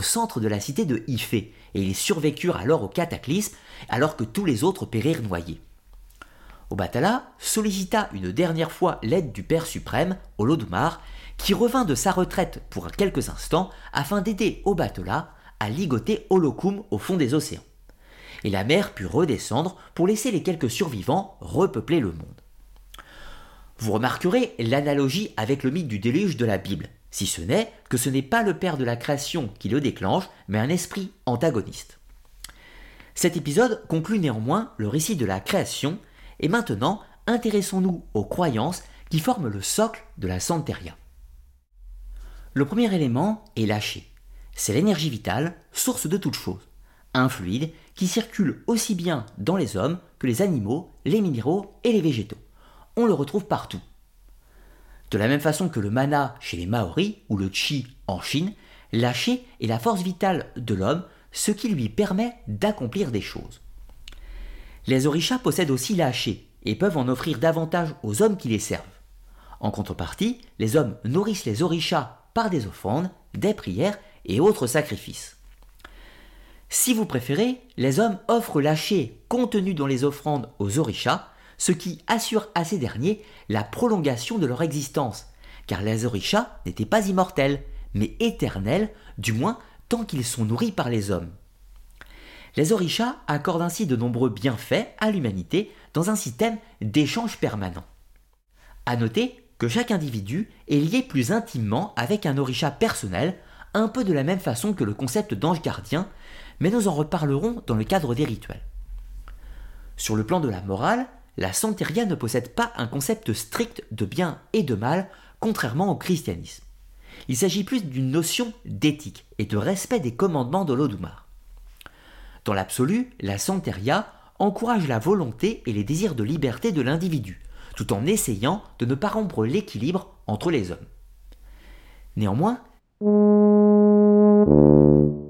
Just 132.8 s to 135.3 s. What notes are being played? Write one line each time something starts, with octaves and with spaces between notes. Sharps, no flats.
G#3
D2